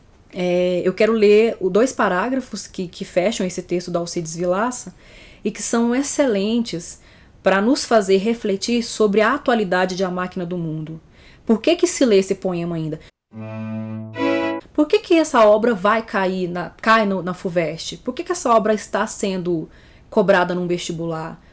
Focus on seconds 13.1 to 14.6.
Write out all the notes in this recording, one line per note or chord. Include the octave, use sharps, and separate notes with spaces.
A2 A3
C#4 E4 B4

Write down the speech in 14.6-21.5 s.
Por que, que essa obra vai cair, na, cai no, na FUVEST? Por que, que essa obra está sendo cobrada num vestibular?